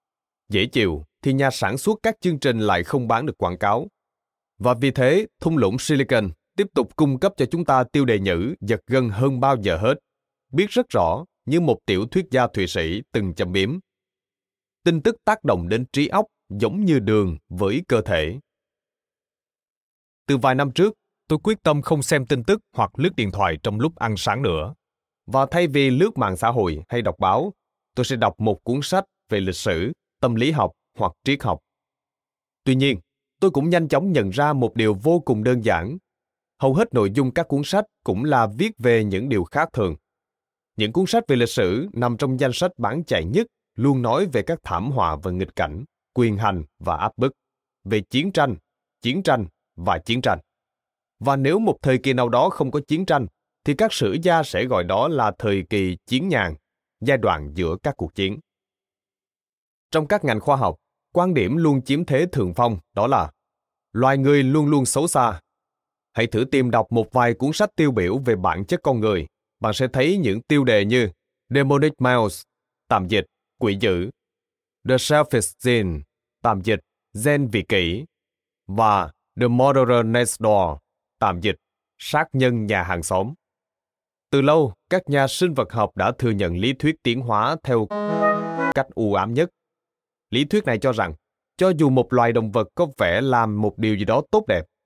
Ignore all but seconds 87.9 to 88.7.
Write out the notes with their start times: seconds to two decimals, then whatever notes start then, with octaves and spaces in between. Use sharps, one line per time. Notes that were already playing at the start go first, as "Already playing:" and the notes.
Already playing: G#3
88.08 E3
88.19 D#5
88.33 E3
88.57 C#4 B4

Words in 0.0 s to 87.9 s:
Dễ chịu thì nhà sản xuất các chương trình lại không bán được quảng cáo. Và vì thế, thung lũng Silicon tiếp tục cung cấp cho chúng ta tiêu đề nhữ giật gân hơn bao giờ hết. Biết rất rõ như một tiểu thuyết gia Thụy Sĩ từng châm biếm. Tin tức tác động đến trí óc giống như đường với cơ thể. Từ vài năm trước, tôi quyết tâm không xem tin tức hoặc lướt điện thoại trong lúc ăn sáng nữa. Và thay vì lướt mạng xã hội hay đọc báo, tôi sẽ đọc một cuốn sách về lịch sử, tâm lý học hoặc triết học. Tuy nhiên, tôi cũng nhanh chóng nhận ra một điều vô cùng đơn giản. Hầu hết nội dung các cuốn sách cũng là viết về những điều khác thường. Những cuốn sách về lịch sử nằm trong danh sách bán chạy nhất luôn nói về các thảm họa và nghịch cảnh quyền hành và áp bức, về chiến tranh, chiến tranh và chiến tranh. Và nếu một thời kỳ nào đó không có chiến tranh, thì các sử gia sẽ gọi đó là thời kỳ chiến nhàn, giai đoạn giữa các cuộc chiến. Trong các ngành khoa học, quan điểm luôn chiếm thế thượng phong đó là loài người luôn luôn xấu xa. Hãy thử tìm đọc một vài cuốn sách tiêu biểu về bản chất con người, bạn sẽ thấy những tiêu đề như Demonic Mouse, tạm dịch, quỷ dữ, The Selfish Gene, tạm dịch Gen vị kỷ, và The Murderer Next Door, tạm dịch sát nhân nhà hàng xóm. Từ lâu, các nhà sinh vật học đã thừa nhận lý thuyết tiến hóa theo